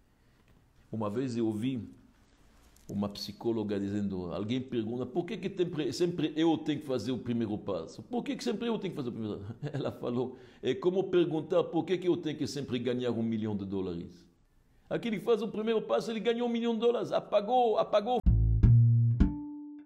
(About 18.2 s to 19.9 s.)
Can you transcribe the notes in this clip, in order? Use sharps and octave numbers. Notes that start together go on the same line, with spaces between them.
A1
A#2
D4